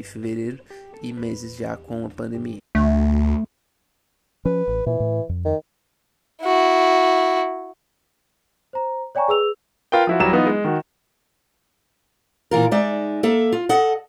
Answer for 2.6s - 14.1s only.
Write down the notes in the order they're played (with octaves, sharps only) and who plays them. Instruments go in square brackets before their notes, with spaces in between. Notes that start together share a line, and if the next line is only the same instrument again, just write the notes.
[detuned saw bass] D2 [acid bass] A3
[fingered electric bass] F3 C#4 [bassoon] B4
[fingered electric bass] A1
[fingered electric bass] A#2 [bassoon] E3
[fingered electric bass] A2
F2
[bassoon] D#3
[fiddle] E4 F#4
[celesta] C5 A#5
C#5 D5 G5 G#5 A#5 C#6
G#4 B4 E6 F7
[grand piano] F4 A#4 B4 G5
F3 E4 F#4
D1 F#3 G3 E4 A#5 E7
E3 B3 D#4 F4
G#3
D#3 F#4
[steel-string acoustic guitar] A#2 E3 F4 A#4
G#3 D#4 D5 E5
A#3 A4 E5
F4
A4 D#5 F#5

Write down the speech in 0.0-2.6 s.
fevereiro e meses já com a pandemia.